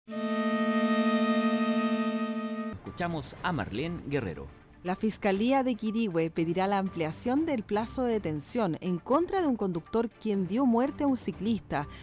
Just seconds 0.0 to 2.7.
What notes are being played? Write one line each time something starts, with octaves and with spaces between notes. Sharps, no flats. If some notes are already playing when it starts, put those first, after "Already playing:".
A3 A#3 D#5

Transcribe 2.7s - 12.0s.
Escuchamos a Marlene Guerrero. La Fiscalía de Quirihue pedirá la ampliación del plazo de detención en contra de un conductor quien dio muerte a un ciclista